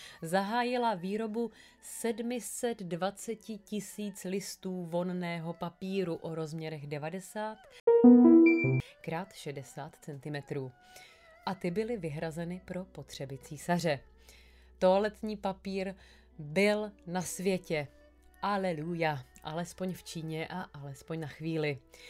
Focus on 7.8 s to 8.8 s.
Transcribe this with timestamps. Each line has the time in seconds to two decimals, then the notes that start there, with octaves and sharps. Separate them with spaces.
7.87 A#4
8.04 B3
8.24 E4
8.46 D7
8.64 C3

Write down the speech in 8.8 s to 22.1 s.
x 60 cm. A ty byly vyhrazeny pro potřeby císaře. Toaletní papír byl na světě. Aleluja, alespoň v Číně a alespoň na chvíli.